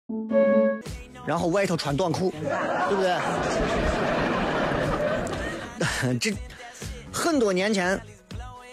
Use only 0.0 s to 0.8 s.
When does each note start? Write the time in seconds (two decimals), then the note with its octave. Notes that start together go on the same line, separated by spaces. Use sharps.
0.09 A3
0.30 A3 C#5
0.42 G#3
0.51 A3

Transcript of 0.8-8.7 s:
然后外头穿短裤，对不对？这很多年前